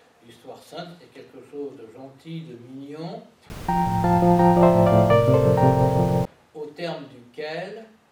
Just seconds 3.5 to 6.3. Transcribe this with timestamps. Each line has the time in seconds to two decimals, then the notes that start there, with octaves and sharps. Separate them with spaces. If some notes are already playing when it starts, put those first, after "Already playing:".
3.68 F3 G5 A#5
3.86 A2
4.04 F3 F5 A5
4.22 F3
4.39 F3 G5 A#5
4.57 F3 D5
4.63 C5 E5
4.74 A2
4.86 D5 F5
4.92 A2
5.10 C3 A#4 D5
5.28 C3
5.34 A4 C5
5.45 F3
5.57 G5 A#5
5.63 C3
5.81 C3
5.98 F3